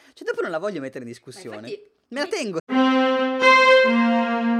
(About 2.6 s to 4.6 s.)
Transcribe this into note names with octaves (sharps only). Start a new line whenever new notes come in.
C4
C5
A#3